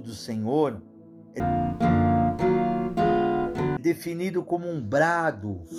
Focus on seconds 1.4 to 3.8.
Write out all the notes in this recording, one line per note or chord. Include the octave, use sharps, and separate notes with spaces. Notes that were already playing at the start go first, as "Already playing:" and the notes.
Already playing: F2 D3 F3 A#3
F#2 D3 F3 A#3
D#3 F#3 A#3 F4
D3 G#3 B3 F4
D3 F#3 B3